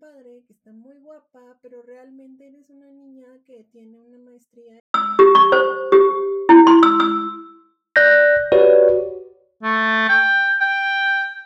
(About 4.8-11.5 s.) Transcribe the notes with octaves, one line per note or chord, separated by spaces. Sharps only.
E6
G4
C#6
C5
G4
E4
C6
E6
E6
D5 F#6 G6 A#6
F#4 G4 B4 C#5 D5
A3
G5
G5